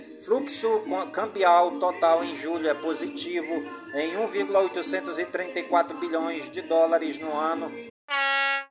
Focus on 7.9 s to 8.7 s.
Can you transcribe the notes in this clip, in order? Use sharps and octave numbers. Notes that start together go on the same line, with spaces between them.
C#4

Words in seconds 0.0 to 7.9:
Fluxo cambial total em julho é positivo em 1,834 bilhões de dólares no ano,